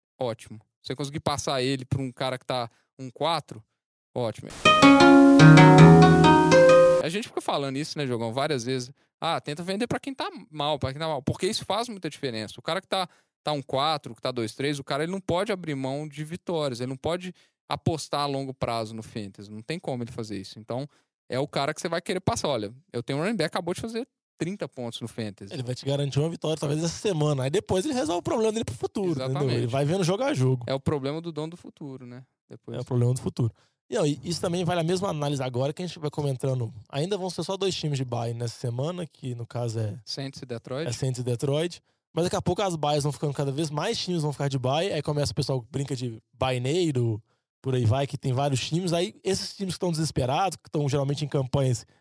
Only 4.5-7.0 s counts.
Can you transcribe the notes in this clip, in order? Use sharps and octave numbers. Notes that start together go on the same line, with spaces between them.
D#5
C#4
F4
D#3
F#3
E2
F#4
D#4
C5
D#5